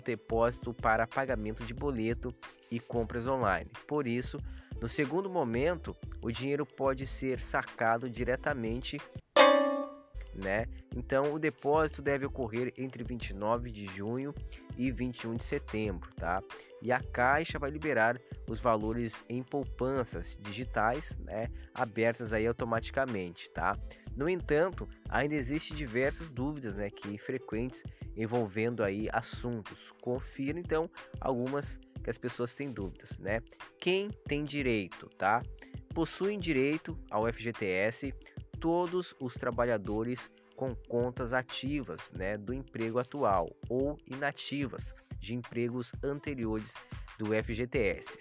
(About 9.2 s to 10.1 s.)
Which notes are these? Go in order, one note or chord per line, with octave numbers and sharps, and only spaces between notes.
C4 C#4 D#4 D5